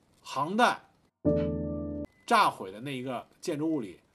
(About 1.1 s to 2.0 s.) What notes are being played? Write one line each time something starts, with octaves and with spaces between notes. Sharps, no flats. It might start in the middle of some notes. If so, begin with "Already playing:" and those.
E2 D3 A3 D4 D5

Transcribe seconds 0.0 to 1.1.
航弹